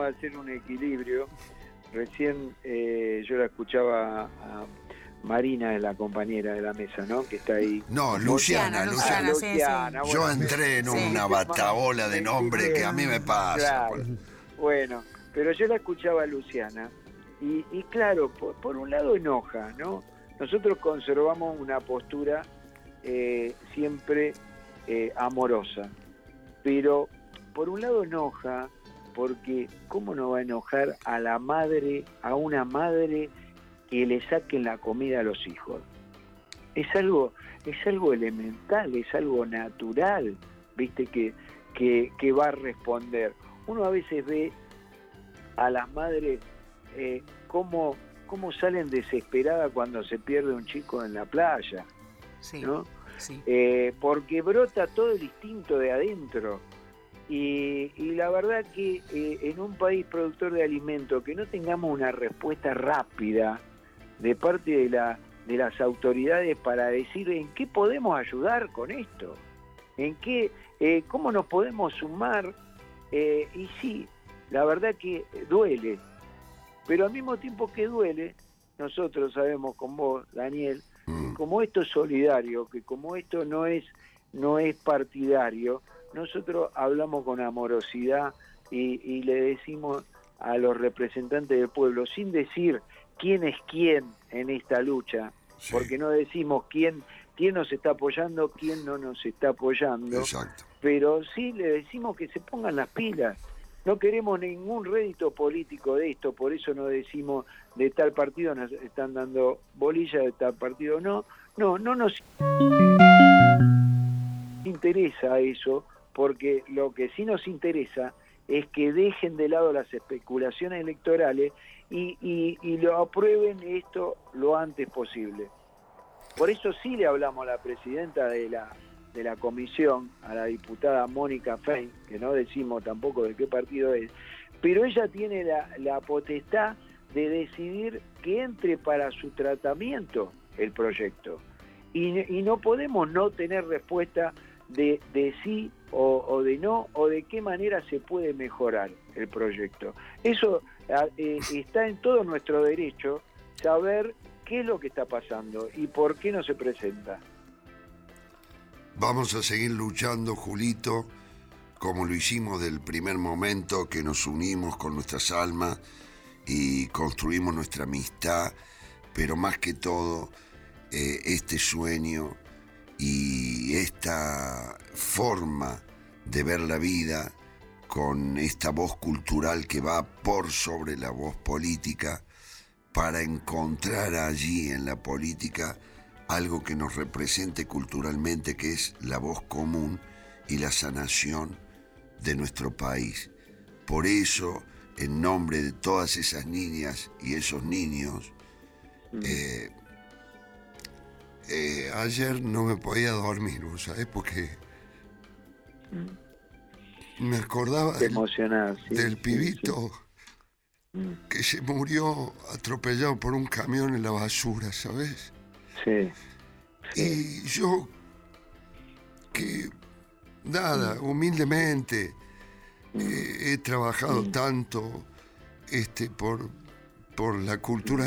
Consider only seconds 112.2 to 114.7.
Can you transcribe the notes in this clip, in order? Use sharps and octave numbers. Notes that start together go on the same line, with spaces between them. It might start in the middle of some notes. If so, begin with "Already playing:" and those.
D3 C#5
C#4
D5
F#3
F#3 F5
C#4
B2
B2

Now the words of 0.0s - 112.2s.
de hacer un equilibrio. Recién eh, yo la escuchaba a Marina, la compañera de la mesa, ¿no? Que está ahí. No, Luciana, Luciana, Luciana. sí, sí. Luciana, Yo entré en Sí. una bataola de nombre que a mí me pasa. Claro. Bueno, pero yo la escuchaba a Luciana y, y claro, por, por un lado enoja, ¿no? Nosotros conservamos una postura eh, siempre eh, amorosa, pero por un lado enoja porque ¿cómo no va a enojar a la madre, a una madre que le saquen la comida a los hijos? Es algo, es algo elemental, es algo natural, viste, que, que, que va a responder. Uno a veces ve a las madres eh, cómo, cómo salen desesperadas cuando se pierde un chico en la playa, Sí, ¿no? sí. Eh, porque brota todo el instinto de adentro. Y, y la verdad que eh, en un país productor de alimentos que no tengamos una respuesta rápida de parte de, la, de las autoridades para decir en qué podemos ayudar con esto, en qué, eh, cómo nos podemos sumar. Eh, y sí, la verdad que duele, pero al mismo tiempo que duele, nosotros sabemos con vos, Daniel, Mm. como esto es solidario, que como esto no es no es partidario, nosotros hablamos con amorosidad y, y le decimos a los representantes del pueblo, sin decir quién es quién en esta lucha, Sí. porque no decimos quién, quién nos está apoyando, quién no nos está apoyando, Exacto. pero sí le decimos que se pongan las pilas. No queremos ningún rédito político de esto, por eso no decimos de tal partido nos están dando bolilla, de tal partido no. No, no nos